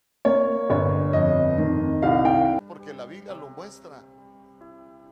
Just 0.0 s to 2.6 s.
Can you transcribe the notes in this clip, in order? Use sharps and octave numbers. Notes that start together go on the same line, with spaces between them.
A#3 C#5
G1 C#5
F2 D#5
D#3
C2 F5
G5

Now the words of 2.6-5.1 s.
porque la Biblia lo muestra.